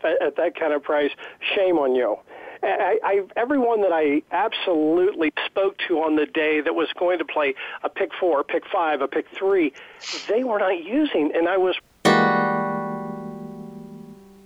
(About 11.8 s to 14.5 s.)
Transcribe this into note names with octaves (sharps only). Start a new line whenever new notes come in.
E3 G3 G#3 A#3 F#4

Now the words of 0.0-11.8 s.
at, at that kind of price, shame on you. I, I, everyone that I absolutely spoke to on the day that was going to play a pick four, a pick five, a pick three, they were not using. And I was